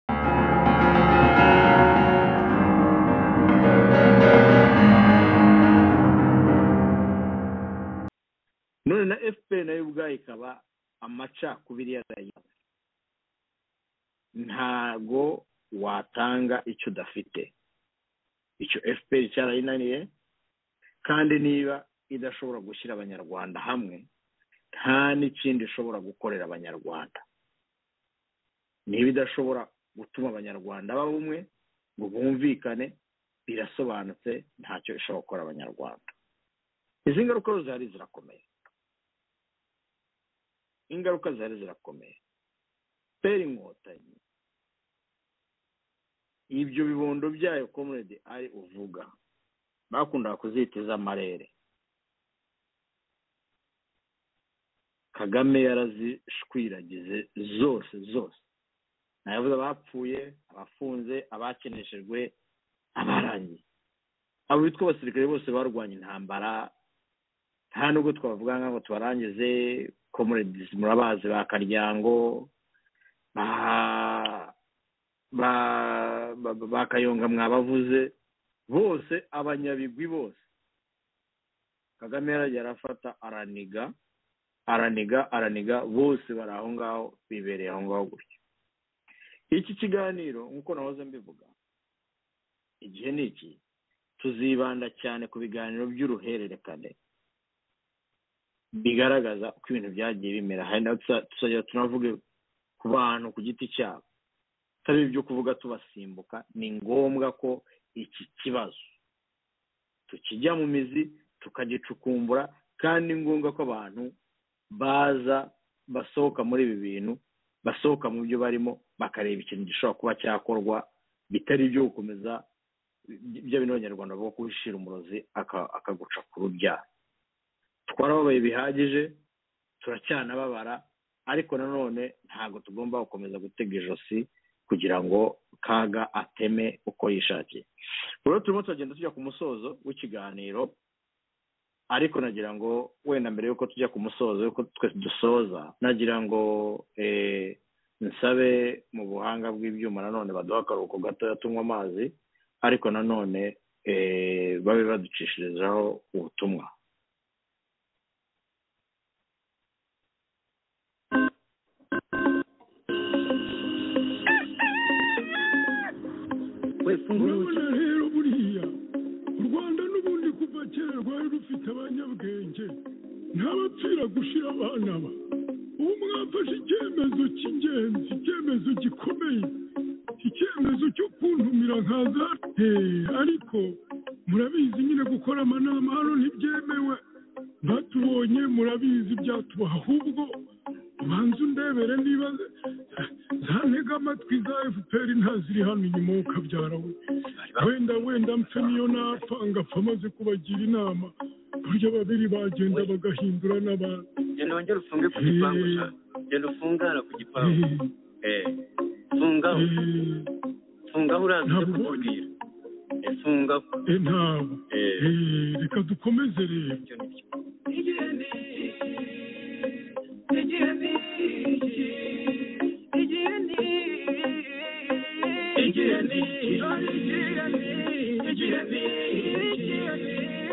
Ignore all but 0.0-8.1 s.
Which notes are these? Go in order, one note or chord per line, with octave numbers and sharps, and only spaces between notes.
D2
C#3 F3
D2
C#3 F3
D2
C#3 F3
D2
C#3 F3
D#2
C#3 F#3
D#2
C#3 F#3
D#2
C#3 F#3
D#2
C#3 F#3
G#1
F#2 D#3 G3 C4
G#1
F#2 D#3 G3 C4
G#1
F#2 D#3 G3 C4
G#1
F#2 D#3 G3 C4
C2
B2 G3 A#3 C#4
C2
B2 G3 A#3 C#4
C2
B2 G3 A#3 C#4
C2
B2 G3 A#3 C#4
G#1
G#2 D#3 G#3
G#1
G#2 D#3 G#3
G#1
G#2 D#3 G#3
G#1
G#2 D#3 G#3
F#1
E2 C3 D#3 G3
F#1
E2 C3 D#3 G3
F#1
E2 C3 D#3 G3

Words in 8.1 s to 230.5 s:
None na fpr na yo ubwayo ikaba amacakubiri yarayize ntago watanga icyo udafite. Icyo fpr cyarayinaniye kandi niba idashobora gushyira abanyarwanda hamwe nta n'ikindi ishobora gukorera abanyarwanda. Niba idashobora gutuma abanyarwanda baba umwe ngo bumvikane birasobanutse ntacyo ishobora gukora abanyarwanda. Izi ngaruka zihari zirakomeye. Ingaruka zihari zirakomeye. Pera inkotanyi ibyo bibondo byayo komurede ari uvuga. Bakundaga kuzita iz'amarere kagame yarazishwiragize zose zose. Ntayavuze abapfuye abafunze abakeneshejwe abarangiye abo bitwa abasirikare bose barwanya intambara nta nubwo twavuga ngo tubarangize komuredizi murabazi ba karyango ba kayonga mwabavuze bose abanyabigwi bose. Kagame yaragiye arafata araniga. Araniga araniga bose bari aho ngaho bibereye aho ngaho gutya. Iki kiganiro nk'uko nahoze mbivuga igihe ni iki? Tuzibanda cyane ku biganiro by'uruhererekane bigaragaza uko ibintu byagiye bimera. Hari naho tuzajya tunavuge ku bantu ku giti cyabo. Atari ibyo kuvuga tubasimbuka. Ni ngombwa ko iki kibazo tukijya mu mizi tukagicukumbura kandi ni ngombwa ko abantu baza basohoka muri ibi bintu basohoka mu byo barimo bakareba ikintu gishobora kuba cyakorwa bitari ibyo gukomeza ibyo bintu abanyarwanda bavuga ko wishira umurozi akaguca ku rubyaro twarababaye bihagije turacyanababara ariko nanone ntabwo tugomba gukomeza gutega ijosi kugira ngo kaga ateme uko yishakiye. Rero turimo turagenda tujya ku musozo w'ikiganiro ariko nagira ngo wenda mbere y'uko tujya ku musozo y'uko twese dusoza nagira ngo nsabe mu buhanga bw'ibyuma nanone baduha akaruhuko gatoya tunywa amazi ariko nanone babe baducishirizaho ubutumwa. Urabona kuva kera rwari rufite abanyabwenge. Ntabapfira gushira abana ba. Ubu mwafashe icyemezo cy'ingenzi icyemezo gikomeye. Icyemezo cyo kuntumira nkaza ariko murabizi nyine gukora amanama hano ntibyemewe. Batubonye murabizi byatubaha ahubwo ubanza undebere niba zantega amatwi za efuperi ntaziri hano inyuma ukabyara we. Wenda wenda mpfe niyo napfa ngapfa amaze kubagira inama. Burya babiri bagenda bagahindura n'abantu. Genda wongere ufunge ku gipangu sha genda ufungara ku gipangu. Fungaho. Fungaho uraza ujye kutubwira. Fungaho. Ntabwo. Reka dukomeze rero.